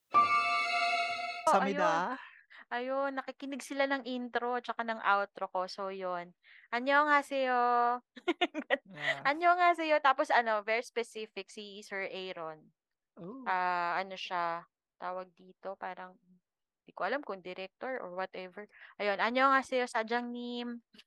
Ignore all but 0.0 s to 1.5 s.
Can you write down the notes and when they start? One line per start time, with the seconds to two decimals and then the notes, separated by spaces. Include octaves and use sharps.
0.14 F5 D6 E6 C#7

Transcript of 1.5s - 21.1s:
Ayun. Ayun, nakikinig sila ng intro at saka ng outro ko. So, yun. Anyo nga sa'yo. yeah. Anyo nga sa'yo. Tapos, ano, very specific si Sir Aaron. Oh. Uh, ano siya, tawag dito, parang hindi ko alam kung director or whatever. Ayun, anyo nga sa'yo, sadyang nim.